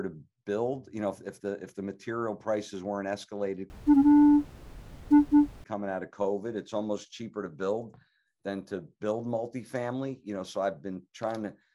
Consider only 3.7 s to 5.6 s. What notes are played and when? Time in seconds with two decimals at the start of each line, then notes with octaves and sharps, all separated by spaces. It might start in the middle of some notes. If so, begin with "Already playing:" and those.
3.87 D4
3.95 C#4
4.04 D4
5.11 D4
5.32 D4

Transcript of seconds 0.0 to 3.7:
to build. You know, if, if the if the material prices weren't escalated